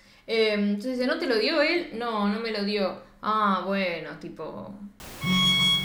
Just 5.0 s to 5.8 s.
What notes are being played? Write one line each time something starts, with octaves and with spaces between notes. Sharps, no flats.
C#3 E3 F#3 C#6